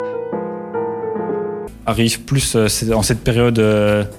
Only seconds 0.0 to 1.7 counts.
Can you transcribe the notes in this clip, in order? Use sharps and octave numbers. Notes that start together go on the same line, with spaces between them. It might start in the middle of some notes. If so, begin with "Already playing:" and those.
Already playing: A2 B4
A#4
F3 G#3 B4
A2 A#4
A4
F3 G#3
G#4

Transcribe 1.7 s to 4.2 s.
arrivent plus euh, en cette période euh,